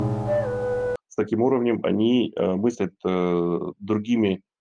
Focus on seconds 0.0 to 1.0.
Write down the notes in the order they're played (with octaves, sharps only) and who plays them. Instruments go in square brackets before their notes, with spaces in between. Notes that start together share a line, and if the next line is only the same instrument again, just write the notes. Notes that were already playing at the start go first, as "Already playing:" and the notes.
Already playing: [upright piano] B1 A2 G#3
[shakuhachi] D5
B4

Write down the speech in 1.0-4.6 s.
с таким уровнем, они э, мыслят э, другими